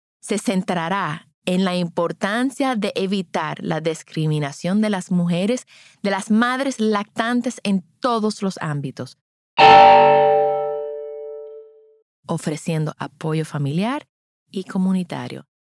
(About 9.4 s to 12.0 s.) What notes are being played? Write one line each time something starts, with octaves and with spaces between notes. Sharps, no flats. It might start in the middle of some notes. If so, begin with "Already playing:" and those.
A4 B4 D5 G5 A5 A#5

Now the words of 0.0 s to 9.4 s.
Se centrará en la importancia de evitar la discriminación de las mujeres, de las madres lactantes en todos los ámbitos,